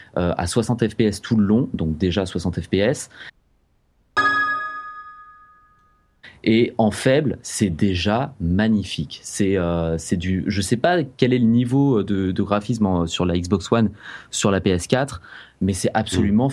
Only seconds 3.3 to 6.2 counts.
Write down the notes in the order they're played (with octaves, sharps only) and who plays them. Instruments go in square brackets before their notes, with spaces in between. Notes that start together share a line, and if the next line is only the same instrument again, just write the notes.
[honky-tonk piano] D#6 G#6